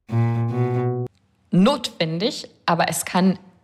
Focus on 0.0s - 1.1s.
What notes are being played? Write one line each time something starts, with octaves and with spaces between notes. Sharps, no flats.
A#2
B2